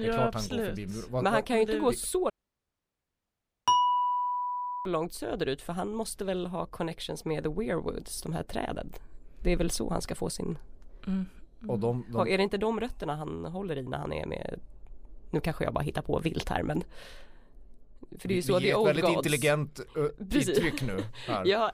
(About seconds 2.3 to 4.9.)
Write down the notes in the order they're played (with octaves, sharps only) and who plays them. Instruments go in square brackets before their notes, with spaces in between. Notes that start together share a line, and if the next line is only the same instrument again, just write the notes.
[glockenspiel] B5